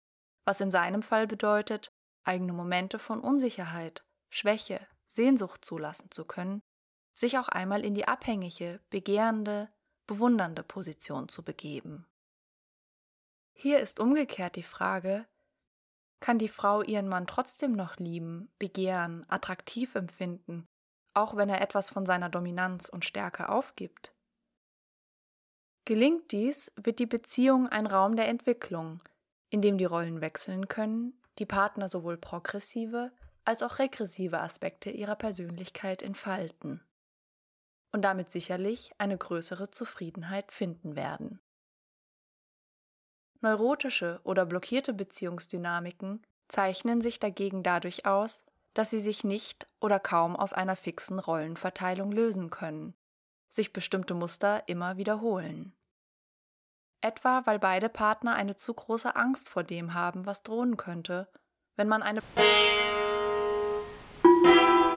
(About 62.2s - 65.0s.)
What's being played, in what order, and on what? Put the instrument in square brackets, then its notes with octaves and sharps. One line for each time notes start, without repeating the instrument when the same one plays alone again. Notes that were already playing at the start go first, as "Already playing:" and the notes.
[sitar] G#3 A#3
[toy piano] F4
[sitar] B3 E4 G4